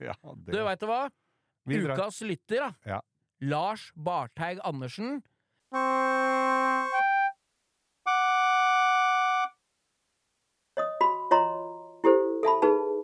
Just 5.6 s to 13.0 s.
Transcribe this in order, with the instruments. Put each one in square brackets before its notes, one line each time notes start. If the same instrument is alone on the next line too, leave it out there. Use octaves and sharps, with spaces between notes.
[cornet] C4 [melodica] C5 C#6
[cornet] G5
[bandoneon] F#5 D6
[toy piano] C#5 D#5 D#6
F#4 B5
F4 C#5 D#5 A#5 C6
E4 G4 A4 C5
A4 E5 A5 B5
D#4 G#4 B4 A5